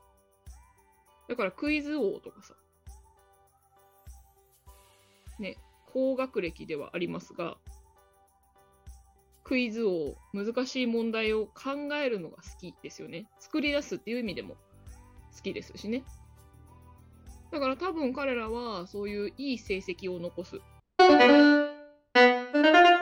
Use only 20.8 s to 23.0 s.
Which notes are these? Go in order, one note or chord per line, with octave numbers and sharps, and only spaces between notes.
F#4
D4
B3
D4
B3
D4
D#4
F4
F4